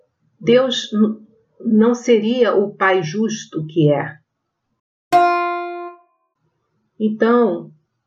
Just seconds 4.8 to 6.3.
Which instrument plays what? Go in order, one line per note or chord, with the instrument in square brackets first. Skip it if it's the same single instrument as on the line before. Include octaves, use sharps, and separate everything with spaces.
[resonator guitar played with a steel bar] F4